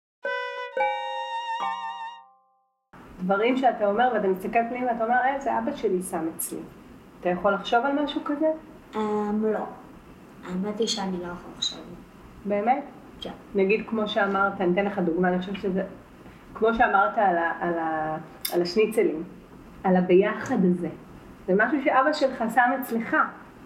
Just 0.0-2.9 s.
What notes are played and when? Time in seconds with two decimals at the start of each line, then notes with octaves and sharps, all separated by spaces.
0.25 B4 C#5
0.77 C5 G#5 A#5
1.60 G5 C6 D6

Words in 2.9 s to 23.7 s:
דברים שאתה אומר ואתה מסתכל פנימה ואתה אומר, אה, זה אבא שלי שם אצלי. אתה יכול לחשוב על משהו כזה? אמ, לא. האמת היא שאני לא יכולה לחשוב. באמת? נגיד כמו שאמרת, אני אתן לך דוגמה, אני חושבת שזה, כמו שאמרת על, ה, על, ה, על השניצלים, על הביחד הזה. זה משהו שאבא שלך שם אצלך,